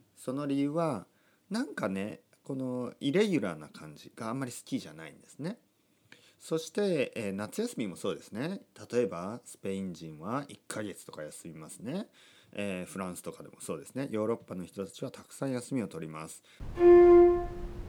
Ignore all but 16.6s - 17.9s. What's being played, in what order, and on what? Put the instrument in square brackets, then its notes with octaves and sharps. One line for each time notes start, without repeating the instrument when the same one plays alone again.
[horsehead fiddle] F4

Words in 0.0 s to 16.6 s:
その理由はなんかねこのイレギュラーな感じがあんまり好きじゃないんですね。そして、えー、夏休みもそうですね。例えばスペイン人は1ヶ月とか休みますね、えー、フランスとかでもそうですね。ヨーロッパの人たちはたくさん休みを取ります。